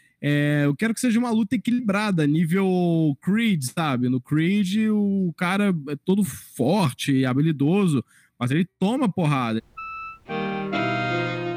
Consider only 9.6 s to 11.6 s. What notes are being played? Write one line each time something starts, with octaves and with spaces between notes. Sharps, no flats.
E6
D#3 G3 A#3 G5
B2 D#4 E4 F5
F3 F4